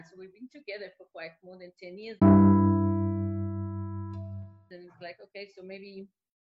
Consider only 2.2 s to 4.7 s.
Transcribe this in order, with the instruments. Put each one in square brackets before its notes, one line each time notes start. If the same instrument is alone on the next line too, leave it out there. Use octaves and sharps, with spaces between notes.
[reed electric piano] G2 [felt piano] E4